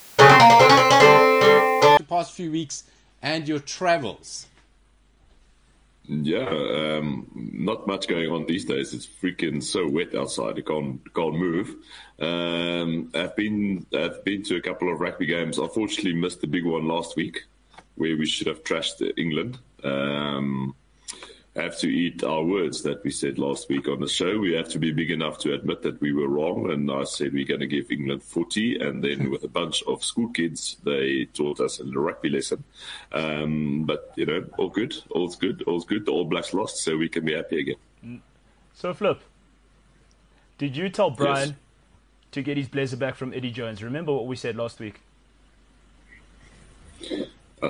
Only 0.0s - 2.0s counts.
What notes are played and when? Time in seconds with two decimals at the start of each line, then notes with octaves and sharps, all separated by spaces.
0.19 C#3 F#3 A3 C#4
0.29 C4
0.40 A#3
0.50 A#3
0.59 D3 G3 C4
0.69 C#4
0.77 C4
0.90 C#4
1.00 D3 G3 C4
1.41 D3 G3
1.82 D3 D4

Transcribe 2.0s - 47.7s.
your past few weeks and your travels. Yeah, um, not much going on these days. It's freaking so wet outside. You can't can't move. Um, I've been I've been to a couple of rugby games. Unfortunately, missed the big one last week, where we should have trashed England. Um, have to eat our words that we said last week on the show. We have to be big enough to admit that we were wrong. And I said we're going to give England footy. And then with a bunch of school kids, they taught us a rugby lesson. Um, but, you know, all good. All's good. All's good. The All Blacks lost, so we can be happy again. So, Flip, did you tell Brian Yes. to get his blazer back from Eddie Jones? Remember what we said last week? I